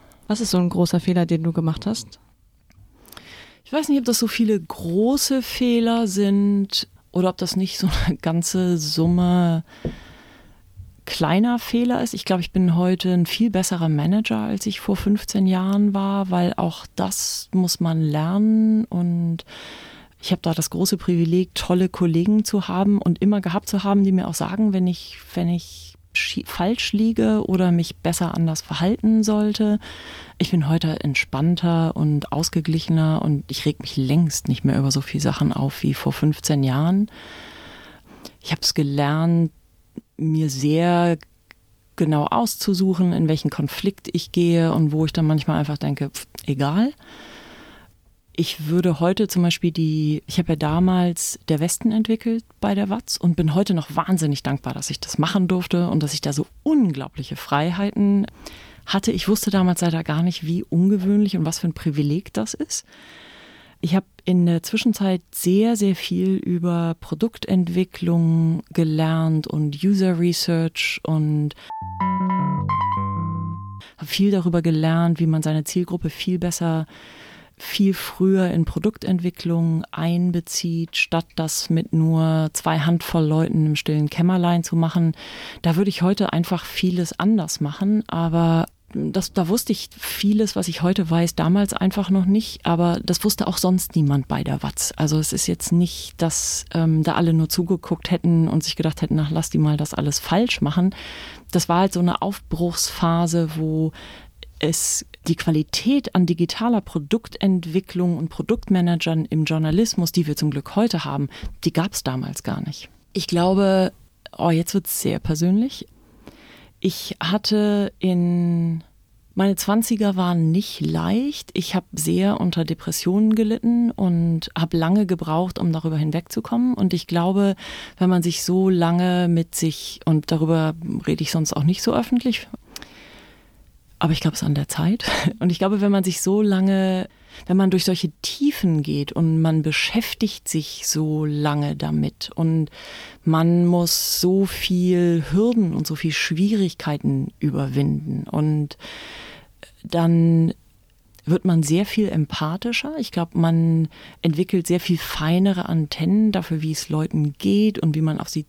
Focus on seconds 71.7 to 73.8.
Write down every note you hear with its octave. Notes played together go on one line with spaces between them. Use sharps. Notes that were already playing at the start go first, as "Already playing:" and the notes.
Already playing: A5
F#2
F#3 B5
F#3
B5
D3
G2
C6
G2 B5
G2 C6
E3
G2
G2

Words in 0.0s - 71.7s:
Was ist so ein großer Fehler, den du gemacht hast? Ich weiß nicht, ob das so viele große Fehler sind oder ob das nicht so eine ganze Summe kleiner Fehler ist. Ich glaube, ich bin heute ein viel besserer Manager, als ich vor 15 Jahren war, weil auch das muss man lernen und ich habe da das große Privileg, tolle Kollegen zu haben und immer gehabt zu haben, die mir auch sagen, wenn ich, wenn ich falsch liege oder mich besser anders verhalten sollte. Ich bin heute entspannter und ausgeglichener und ich reg mich längst nicht mehr über so viele Sachen auf wie vor 15 Jahren. Ich habe es gelernt, mir sehr genau auszusuchen, in welchen Konflikt ich gehe und wo ich dann manchmal einfach denke, pff, egal. Ich würde heute zum Beispiel die, ich habe ja damals der Westen entwickelt bei der Watz und bin heute noch wahnsinnig dankbar, dass ich das machen durfte und dass ich da so unglaubliche Freiheiten hatte. Ich wusste damals leider gar nicht, wie ungewöhnlich und was für ein Privileg das ist. Ich habe in der Zwischenzeit sehr, sehr viel über Produktentwicklung gelernt und User Research und